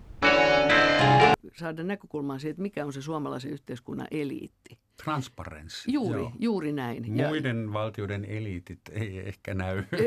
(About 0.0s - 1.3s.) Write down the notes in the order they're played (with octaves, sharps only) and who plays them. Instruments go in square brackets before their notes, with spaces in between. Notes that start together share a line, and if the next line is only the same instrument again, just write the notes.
[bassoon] D3 [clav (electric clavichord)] E3 F#4 C#5 [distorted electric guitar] C#4
[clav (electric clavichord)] C4 E4 [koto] B4 [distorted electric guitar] D5 D#5
[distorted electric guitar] C2 [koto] F4 G#4
[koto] D3 A3 D4 [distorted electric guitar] D#3 G3 [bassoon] F#4 [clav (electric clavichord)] A#4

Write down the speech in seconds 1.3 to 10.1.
saada näkökulmaa siihen, että mikä on se suomalaisen yhteiskunnan eliitti. Transparenssi. Juuri, Joo. juuri näin. Muiden ja, valtioiden eliitit ei ehkä näy